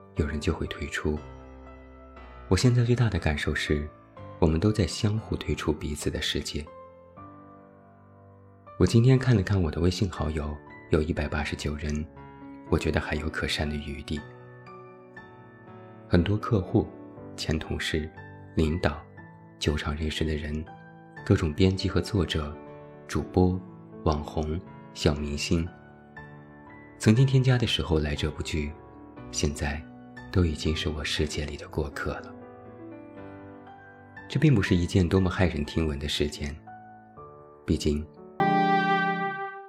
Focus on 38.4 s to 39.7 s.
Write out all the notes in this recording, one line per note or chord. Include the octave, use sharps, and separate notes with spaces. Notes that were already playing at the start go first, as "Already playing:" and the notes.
Already playing: D3 F3 G#3 D4 G4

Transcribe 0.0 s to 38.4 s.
有人就会退出。我现在最大的感受是，我们都在相互退出彼此的世界。我今天看了看我的微信好友，有一百八十九人，我觉得还有可删的余地。很多客户、前同事、领导、酒场认识的人。各种编辑和作者、主播、网红、小明星，曾经添加的时候来者不拒，现在都已经是我世界里的过客了。这并不是一件多么骇人听闻的事件，毕竟